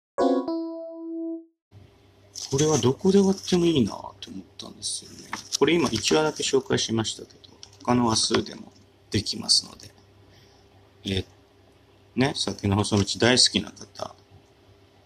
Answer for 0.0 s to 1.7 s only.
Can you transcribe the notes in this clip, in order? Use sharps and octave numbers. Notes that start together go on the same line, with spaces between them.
C4 C#4 F4 F#4 B4 C#5
E4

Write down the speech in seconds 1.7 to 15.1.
これはどこで終わってもいいなって思ったんですよね。これ今1話だけ紹介しましたけど、他の話数でも できますので。え、ね、先の細道大好きな方、